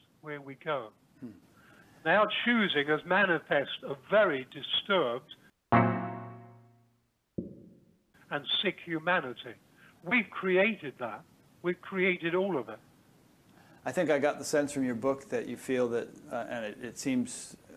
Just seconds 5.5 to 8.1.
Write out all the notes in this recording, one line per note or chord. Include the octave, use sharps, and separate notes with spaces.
A#2 F#3 C4 E4 F#4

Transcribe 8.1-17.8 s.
and sick humanity. We've created that. We've created all of it. I think I got the sense from your book that you feel that, uh, and it, it, seems